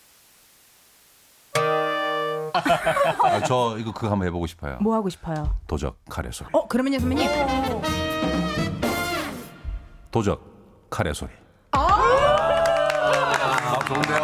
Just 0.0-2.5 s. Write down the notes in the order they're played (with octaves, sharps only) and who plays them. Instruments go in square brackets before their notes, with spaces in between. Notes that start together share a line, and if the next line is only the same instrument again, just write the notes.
[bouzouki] D#3 [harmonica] D5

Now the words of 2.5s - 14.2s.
아, 저 이거 그거 한번 해보고 싶어요. 뭐 하고 싶어요? 도적 카레 소리. 어, 그러면요, 선배님. 도적 카레 소리. 아, 좋은데요?